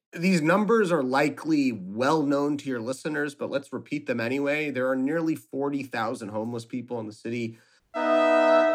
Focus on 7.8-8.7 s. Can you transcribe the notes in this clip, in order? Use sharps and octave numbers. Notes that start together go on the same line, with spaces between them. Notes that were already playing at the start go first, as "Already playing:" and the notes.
B3 D#4 E5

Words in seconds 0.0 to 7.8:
These numbers are likely well known to your listeners, but let's repeat them anyway. There are nearly 40,000 homeless people in the city